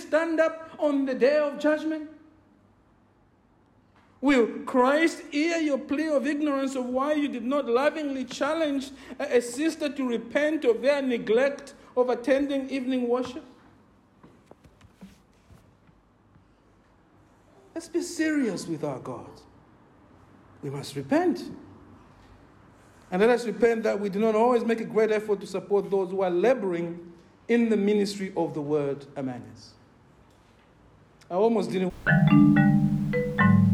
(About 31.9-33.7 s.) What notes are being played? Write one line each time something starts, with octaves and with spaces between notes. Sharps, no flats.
D3 D#3 F3 G3
G#3 D4
D3 G3 G#3
B4
G#2 D3 F#3 G#3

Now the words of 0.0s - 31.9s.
stand up on the day of judgment? Will Christ hear your plea of ignorance of why you did not lovingly challenge a sister to repent of their neglect of attending evening worship? Let's be serious with our God. We must repent. And let us repent that we do not always make a great effort to support those who are laboring in the ministry of the word us. I almost didn't